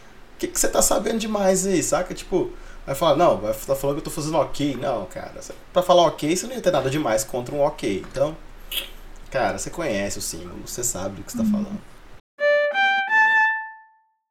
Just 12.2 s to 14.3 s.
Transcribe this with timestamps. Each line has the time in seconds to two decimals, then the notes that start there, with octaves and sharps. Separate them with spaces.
12.40 D5
12.74 G5
13.10 A5